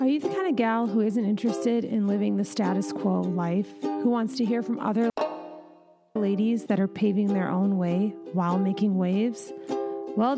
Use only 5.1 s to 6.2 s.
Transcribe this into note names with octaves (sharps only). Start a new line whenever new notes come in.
D#3 F3 D#4